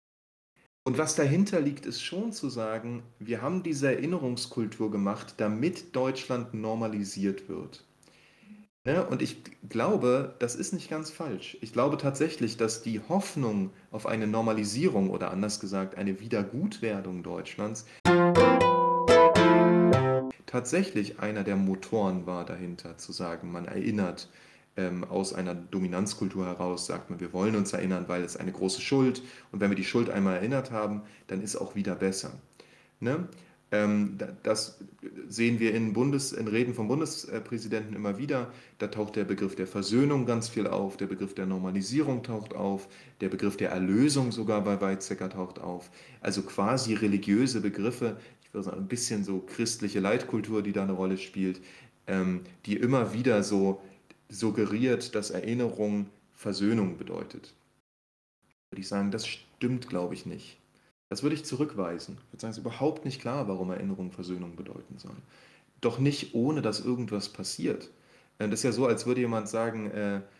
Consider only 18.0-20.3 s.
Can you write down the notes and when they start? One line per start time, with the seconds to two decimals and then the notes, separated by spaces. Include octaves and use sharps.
18.05 F3 F4
18.35 E3 A#3 C4
18.61 B4
19.08 B3 E4 A4
19.35 F3 A3 E4
19.93 C3